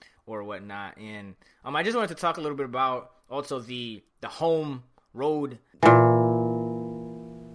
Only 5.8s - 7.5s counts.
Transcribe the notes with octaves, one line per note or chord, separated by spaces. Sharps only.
A#2 E3